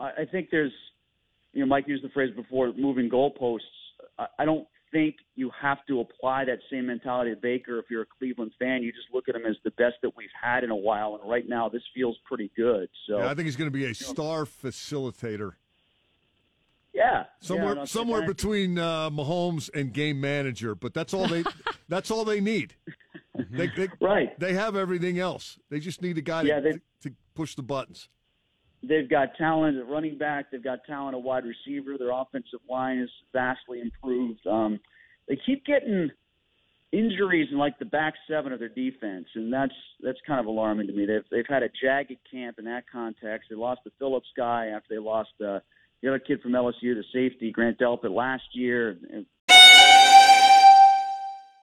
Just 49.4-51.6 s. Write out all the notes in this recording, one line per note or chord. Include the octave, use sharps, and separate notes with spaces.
F#5
G5